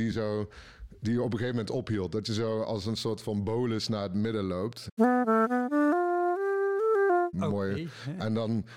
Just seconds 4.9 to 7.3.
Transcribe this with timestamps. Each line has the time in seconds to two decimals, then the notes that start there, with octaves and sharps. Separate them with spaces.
4.98 A3
5.04 B3
5.26 A3
5.49 B3
5.70 D4
5.92 F4
6.36 G4
6.80 A4
6.95 G4
7.10 F4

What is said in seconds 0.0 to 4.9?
die zo... Die op een gegeven moment ophield. Dat je zo als een soort van bolus naar het midden loopt.